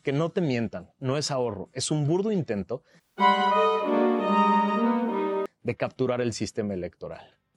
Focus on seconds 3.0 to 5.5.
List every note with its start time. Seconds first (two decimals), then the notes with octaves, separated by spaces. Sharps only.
3.18 G3 G#3 F#5 B5 C6
3.52 A4 D#5
3.85 G#3 A#3 D4 F#4
4.22 G3 G#3 D#5 A#5
4.76 A#3 B3
5.08 G3 D#4